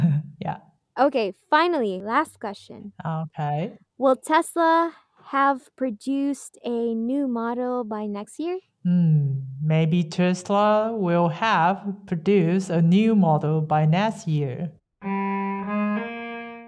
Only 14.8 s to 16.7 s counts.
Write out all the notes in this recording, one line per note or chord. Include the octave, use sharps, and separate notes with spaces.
G3
G#3
A#3